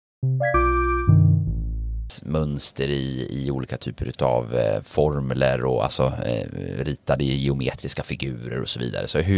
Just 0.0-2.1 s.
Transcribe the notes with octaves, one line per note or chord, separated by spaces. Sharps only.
C3
D5 F5 G#6 B6
B1 F4 D6 G6 D7
G2 C3 D#3
A1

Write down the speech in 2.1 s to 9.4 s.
mönster i, i olika typer av eh, formler och alltså eh, ritade i geometriska figurer och så vidare. Så hur